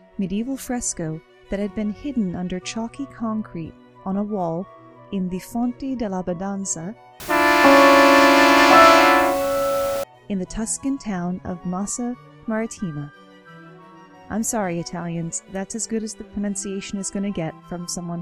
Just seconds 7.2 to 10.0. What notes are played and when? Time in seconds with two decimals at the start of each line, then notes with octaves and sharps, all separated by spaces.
7.30 D4 E4 F4
7.64 C#4
8.70 E5 F#5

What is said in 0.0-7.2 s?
medieval fresco that had been hidden under chalky concrete on a wall in the Fonte della Badanza